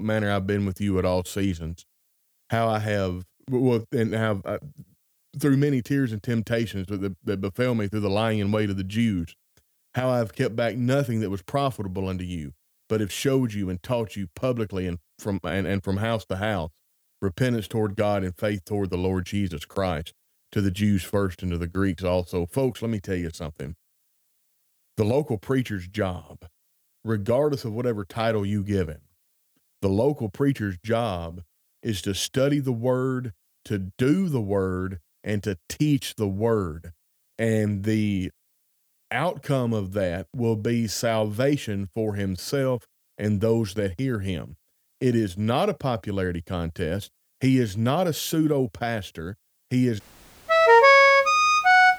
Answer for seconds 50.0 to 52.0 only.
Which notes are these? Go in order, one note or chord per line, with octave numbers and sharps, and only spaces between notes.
E5
A#4
C#5
D#6
F#5